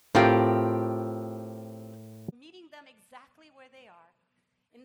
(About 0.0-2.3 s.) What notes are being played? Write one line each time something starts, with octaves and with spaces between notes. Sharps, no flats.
A2 C4 F4 G4 A#4 G5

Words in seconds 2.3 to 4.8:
meeting them exactly where they are. In